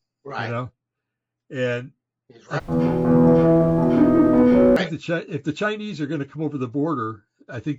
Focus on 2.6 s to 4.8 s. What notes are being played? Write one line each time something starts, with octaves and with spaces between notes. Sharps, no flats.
E2
B2
E2
E3
E4
E4
B2
D#4
D#4
B3
F#3